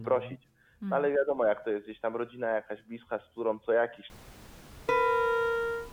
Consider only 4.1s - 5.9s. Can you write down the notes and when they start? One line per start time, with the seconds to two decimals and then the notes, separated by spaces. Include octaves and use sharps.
4.89 A#4 B4